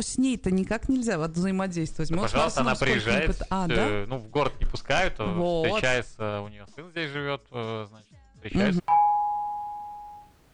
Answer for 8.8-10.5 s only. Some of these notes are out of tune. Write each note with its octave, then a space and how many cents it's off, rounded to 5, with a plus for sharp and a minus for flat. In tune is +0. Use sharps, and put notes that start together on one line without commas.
G#5 +0 B5 +0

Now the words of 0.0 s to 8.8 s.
с ней-то никак нельзя вот взаимодействовать. Может, Пожалуйста, она приезжает, А, да? э, ну, в город не пускают, а Вот. встречается, у нее сын здесь живет, э, значит, встречаются